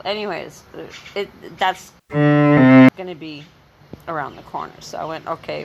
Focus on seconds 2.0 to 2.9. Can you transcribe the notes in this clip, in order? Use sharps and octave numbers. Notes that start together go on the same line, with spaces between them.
D3
C3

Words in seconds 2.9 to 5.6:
gonna be around the corner. So I went, okay,